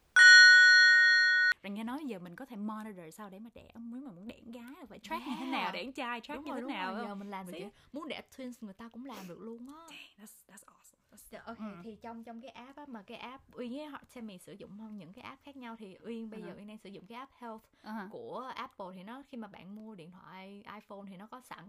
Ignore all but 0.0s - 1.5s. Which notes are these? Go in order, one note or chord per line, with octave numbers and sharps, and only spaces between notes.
F#6 A#6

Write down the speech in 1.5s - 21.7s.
Rồi nghe nói giờ mình có thể monitor sao để mà đẻ nếu mà muốn đẻ gái phải track yeah. như thế nào, đẻ trai track đúng như rồi, thế nào. Rồi. Giờ mình làm được chứ. Muốn đẻ twins người ta cũng làm được luôn á. That's that's awesome. That's... Ok, ừ. thì trong trong cái app á mà cái app Uyên với họ xem mình sử dụng không những cái app khác nhau thì Uyên bây uh-huh. giờ Uyên đang sử dụng cái app Health uh-huh. của Apple thì nó khi mà bạn mua điện thoại iPhone thì nó có sẵn